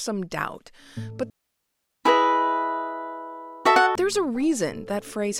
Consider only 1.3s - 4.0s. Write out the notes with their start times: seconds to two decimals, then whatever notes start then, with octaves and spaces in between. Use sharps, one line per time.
2.05 E4 G#4 B4 D#5 G#5
3.65 F#4 A4 D#5 E5
3.76 F#5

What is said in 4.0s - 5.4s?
there's a reason that phrase